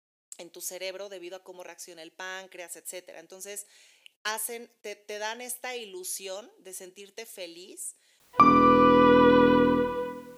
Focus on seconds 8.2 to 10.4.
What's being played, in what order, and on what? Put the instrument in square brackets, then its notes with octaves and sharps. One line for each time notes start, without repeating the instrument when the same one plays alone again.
[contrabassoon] E1 [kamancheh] B4 [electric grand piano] D6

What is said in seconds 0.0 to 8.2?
en tu cerebro debido a cómo reacciona el páncreas, etcétera. Entonces, hacen, te, te dan esta ilusión de sentirte feliz